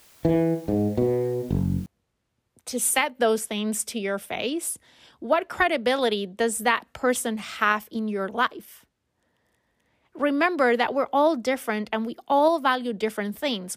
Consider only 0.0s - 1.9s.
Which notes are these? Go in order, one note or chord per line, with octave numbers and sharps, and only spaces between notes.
E3
G#2
B2
F#1